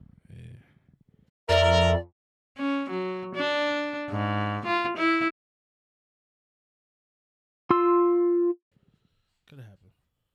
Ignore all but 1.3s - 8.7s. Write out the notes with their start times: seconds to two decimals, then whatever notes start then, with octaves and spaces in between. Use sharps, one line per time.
1.49 F2 A#4 D5 E5
2.58 C#4
2.90 F#3
3.35 D4
4.10 G#2
4.66 F4
4.97 E4
7.70 F4 C6 E6